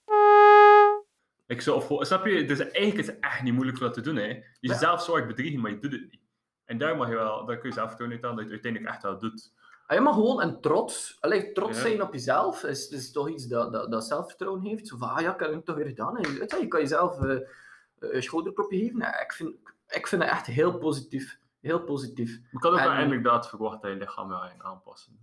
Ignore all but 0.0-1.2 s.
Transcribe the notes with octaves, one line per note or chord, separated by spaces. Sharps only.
G#4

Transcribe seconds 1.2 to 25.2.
Ik zo, of, snap je? Dus eigenlijk is het echt niet moeilijk voor dat te doen, hè. Je Ja. jezelf zo hard bedriegen, maar je doet het niet. En daar mag je wel, daar kun je zelfvertrouwen uit aan, dat je het uiteindelijk echt wel doet. Ah, ja, maar gewoon een trots. Allee, trots Ja. zijn op jezelf is, is toch iets dat, dat, dat zelfvertrouwen heeft. Zo van, ah ja, ik heb het toch weer gedaan. En je, je, je kan jezelf eh, een schouderklopje geven. Ja, ik, vind, ik vind het echt heel positief. Heel positief. Ik had ook En- inderdaad verwacht dat je lichaam wel ging aanpassen.